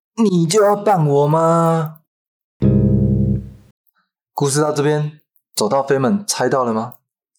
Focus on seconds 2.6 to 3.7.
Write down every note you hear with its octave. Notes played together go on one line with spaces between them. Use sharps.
C2 G#2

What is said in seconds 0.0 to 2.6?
你就要办我吗？